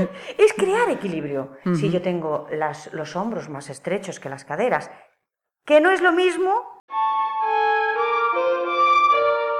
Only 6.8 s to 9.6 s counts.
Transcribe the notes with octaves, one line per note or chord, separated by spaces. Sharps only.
A5 C#6
A4 G#5
A#4 D6
F4 C5
D6
A#4 D5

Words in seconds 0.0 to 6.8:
Es crear equilibrio. Si yo tengo las- los hombros más estrechos que las caderas, que no es lo mismo,